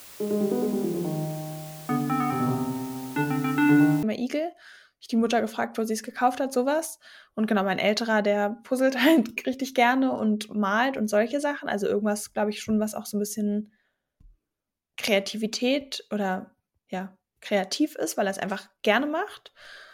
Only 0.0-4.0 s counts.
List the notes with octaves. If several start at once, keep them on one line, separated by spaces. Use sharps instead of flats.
G#3
G#3
G3
B3
G#3
G3
F3
F3
D#3
D3 B3
C4
B3
C3 C4
B2
C3
D3 D4
C4
C4
D4
D3
D#3